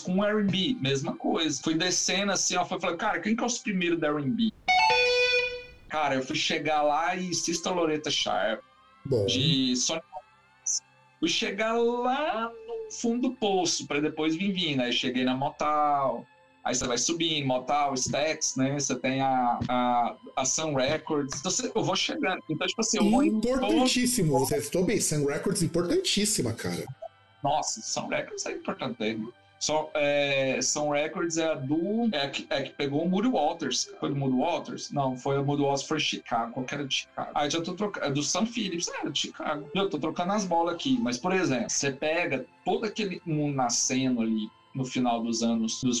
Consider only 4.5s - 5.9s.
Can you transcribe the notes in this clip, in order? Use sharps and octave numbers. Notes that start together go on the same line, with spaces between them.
F#5
A5
B4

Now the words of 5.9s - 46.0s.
Cara, eu fui chegar lá e Sister Loretta Sharp, Bom. de Sonic Fui chegar lá no fundo do poço, para depois vir vindo. Aí cheguei na Motal, Aí você vai subindo, Motal, Stax, né? Você tem a, a, a Sun Records. Então eu vou chegando. Então, tipo assim, eu vou Importantíssimo. Você estou bem. Sun Records, importantíssima, cara. Nossa, Sun Records é importante. São, é, Sun Records é a do. É que, é que pegou o Moody Waters. Foi do Moody Waters? Não, foi o Moody Waters, foi Chicago. Qual que era de Chicago? Aí já tô trocando. É do Sam Phillips, é, de Chicago. Eu tô trocando as bolas aqui. Mas, por exemplo, você pega todo aquele mundo nascendo ali, no final dos anos, dos